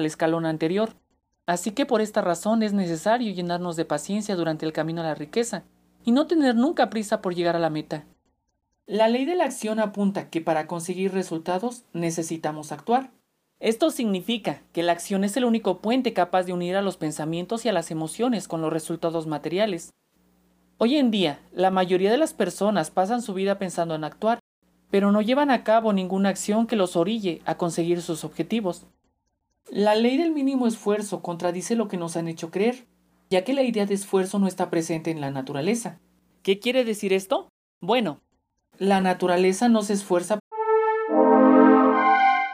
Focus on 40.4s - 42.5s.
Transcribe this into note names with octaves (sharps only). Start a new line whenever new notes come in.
A4
A3 C4 D#4
F#5 G5 C6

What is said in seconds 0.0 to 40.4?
al escalón anterior. Así que por esta razón es necesario llenarnos de paciencia durante el camino a la riqueza, y no tener nunca prisa por llegar a la meta. La ley de la acción apunta que para conseguir resultados necesitamos actuar. Esto significa que la acción es el único puente capaz de unir a los pensamientos y a las emociones con los resultados materiales. Hoy en día, la mayoría de las personas pasan su vida pensando en actuar, pero no llevan a cabo ninguna acción que los orille a conseguir sus objetivos. La ley del mínimo esfuerzo contradice lo que nos han hecho creer, ya que la idea de esfuerzo no está presente en la naturaleza. ¿Qué quiere decir esto? Bueno, la naturaleza no se esfuerza